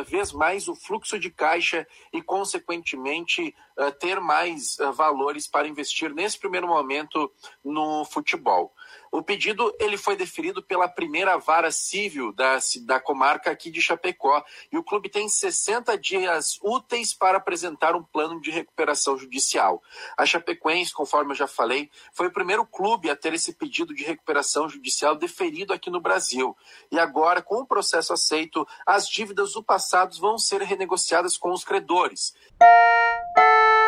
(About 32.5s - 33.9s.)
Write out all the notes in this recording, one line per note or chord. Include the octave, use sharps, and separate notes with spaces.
A#4 F5
A4 F#5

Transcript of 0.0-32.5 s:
vez mais o fluxo de caixa e, consequentemente, uh, ter mais uh, valores para investir nesse primeiro momento no futebol. O pedido ele foi deferido pela primeira vara civil da, da comarca aqui de Chapecó e o clube tem 60 dias úteis para apresentar um plano de recuperação judicial. A Chapecoense, conforme eu já falei, foi o primeiro clube a ter esse pedido de recuperação judicial deferido aqui no Brasil. E agora, com o processo aceito, as dívidas do passado vão ser renegociadas com os credores